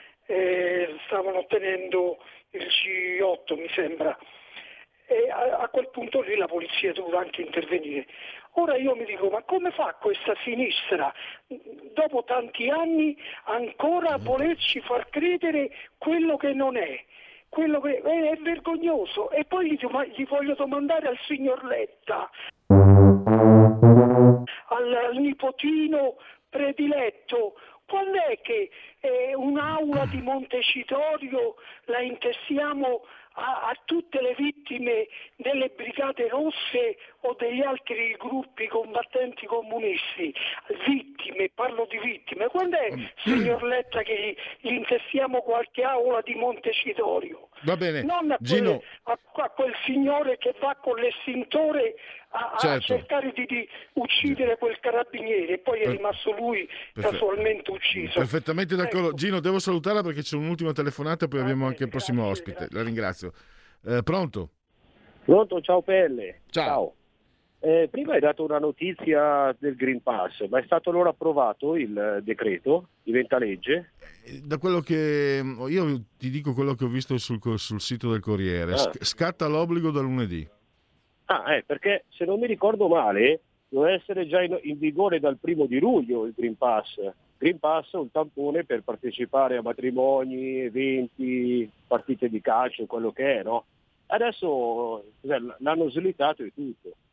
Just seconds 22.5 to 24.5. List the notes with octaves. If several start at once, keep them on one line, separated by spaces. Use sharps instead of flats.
G2
A2
A#2
B2
B2